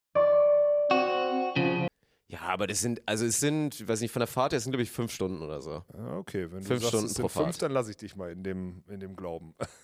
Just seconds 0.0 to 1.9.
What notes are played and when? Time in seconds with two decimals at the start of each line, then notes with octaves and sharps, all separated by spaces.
0.15 D5 C#6
0.91 C4 F#4
1.56 C#3 F3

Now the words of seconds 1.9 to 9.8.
Ja, aber das sind, also es sind, weiß nicht, von der Fahrt her, es sind glaube ich fünf Stunden oder so. Ja, okay, wenn du Fünf sagst, Stunden es sind pro fünf, Fahrt. dann lasse ich dich mal in dem, in dem Glauben.